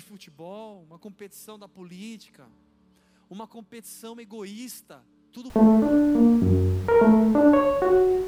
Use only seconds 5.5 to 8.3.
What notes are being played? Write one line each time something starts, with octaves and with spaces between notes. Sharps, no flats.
A3
D4
A#3
F#2
A#4
A3
D4
C#5
F#4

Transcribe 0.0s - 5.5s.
futebol, uma competição da política, uma competição egoísta, tudo